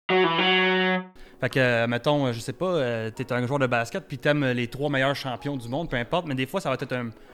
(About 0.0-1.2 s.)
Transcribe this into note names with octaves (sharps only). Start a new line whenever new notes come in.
F#3
E3
F#3